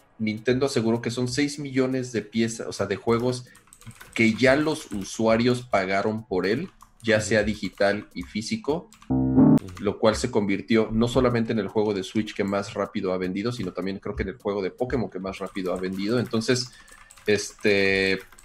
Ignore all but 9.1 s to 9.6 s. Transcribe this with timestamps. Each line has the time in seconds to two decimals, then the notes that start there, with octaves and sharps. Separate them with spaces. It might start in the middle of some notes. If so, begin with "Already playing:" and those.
Already playing: C2
9.36 C3 D#3 A3 D4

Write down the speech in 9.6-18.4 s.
lo cual se convirtió no solamente en el juego de Switch que más rápido ha vendido, sino también creo que en el juego de Pokémon que más rápido ha vendido. Entonces, este,